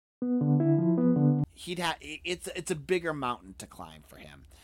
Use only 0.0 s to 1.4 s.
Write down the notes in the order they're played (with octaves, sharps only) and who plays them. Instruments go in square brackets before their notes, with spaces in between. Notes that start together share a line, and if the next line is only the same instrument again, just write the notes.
[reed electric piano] B3
D3
E4
F3
B3
D3